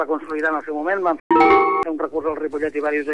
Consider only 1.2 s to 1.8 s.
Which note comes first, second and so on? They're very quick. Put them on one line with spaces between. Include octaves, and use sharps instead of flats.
E4 A#4 G5 G#4 G4